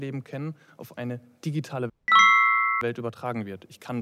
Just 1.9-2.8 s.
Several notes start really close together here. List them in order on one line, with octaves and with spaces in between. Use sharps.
B6 E6 C#6 C7